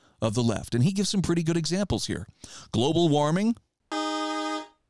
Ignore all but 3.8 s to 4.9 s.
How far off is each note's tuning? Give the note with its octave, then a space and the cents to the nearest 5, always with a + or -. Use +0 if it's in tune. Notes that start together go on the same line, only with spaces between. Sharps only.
D#4 -5 G#4 -25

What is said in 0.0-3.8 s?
of the left. And he gives some pretty good examples here. Global warming,